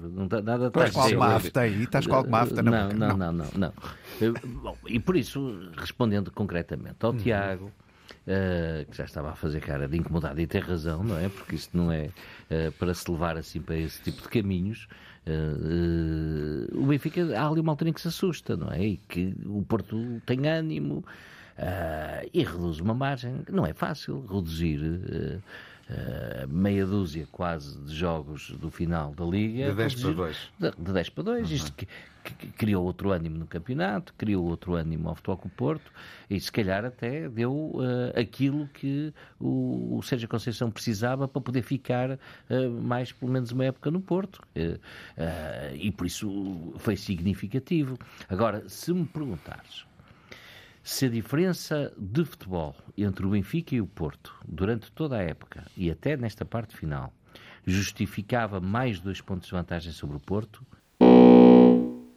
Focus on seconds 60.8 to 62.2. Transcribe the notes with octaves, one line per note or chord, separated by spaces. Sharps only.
B1